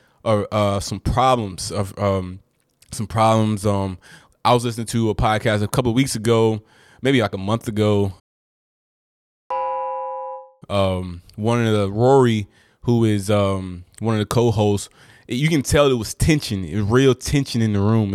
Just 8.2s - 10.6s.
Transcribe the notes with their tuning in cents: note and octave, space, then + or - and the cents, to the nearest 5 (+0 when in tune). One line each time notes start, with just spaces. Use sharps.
C5 +0 G#5 +0 B5 +0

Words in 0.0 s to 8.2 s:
uh, uh, some problems of um, some problems. Um, I was listening to a podcast a couple weeks ago, maybe like a month ago.